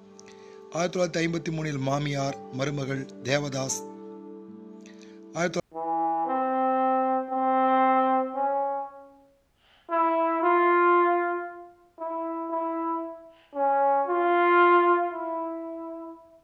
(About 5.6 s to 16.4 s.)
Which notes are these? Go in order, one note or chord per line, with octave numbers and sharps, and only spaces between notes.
E3
C4
C4
C#4
E4
F4
E4
E4
C#4
F4
E4